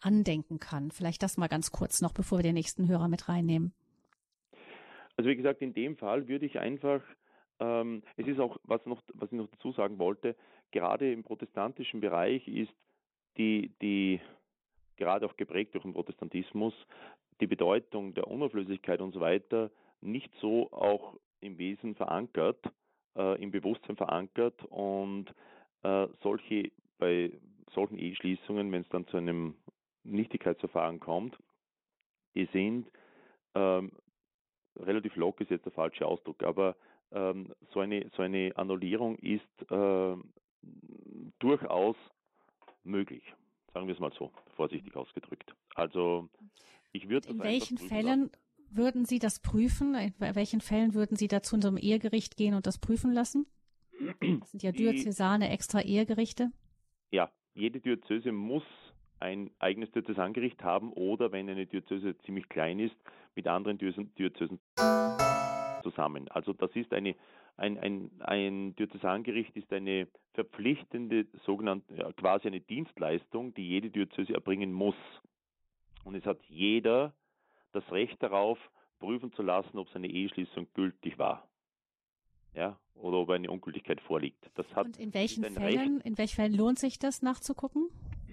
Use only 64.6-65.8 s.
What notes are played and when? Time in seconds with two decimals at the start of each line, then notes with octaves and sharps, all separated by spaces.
64.78 A3 G4 B4
65.19 C#3 A4 E5